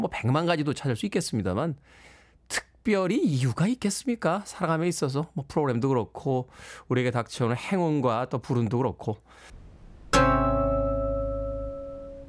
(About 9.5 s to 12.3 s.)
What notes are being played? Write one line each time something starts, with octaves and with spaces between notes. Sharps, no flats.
G#1 C3 C4 C#4 C5 C#5 E5 E6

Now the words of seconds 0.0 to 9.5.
뭐 백만 가지도 찾을 수 있겠습니다만 특별히 이유가 있겠습니까? 살아감에 있어서 뭐 프로그램도 그렇고 우리에게 닥쳐오는 행운과 또 불운도 그렇고